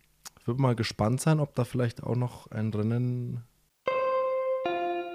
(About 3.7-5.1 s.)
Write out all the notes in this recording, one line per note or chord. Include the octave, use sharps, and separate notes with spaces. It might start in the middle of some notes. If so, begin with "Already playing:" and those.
C5
F4